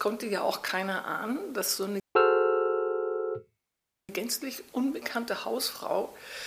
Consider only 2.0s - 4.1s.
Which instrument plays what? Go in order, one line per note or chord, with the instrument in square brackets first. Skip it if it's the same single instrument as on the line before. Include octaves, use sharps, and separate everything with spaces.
[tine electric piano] F#4 G#4 A4 C5 E6 F6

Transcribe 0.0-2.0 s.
konnte ja auch keiner ahnen, dass so eine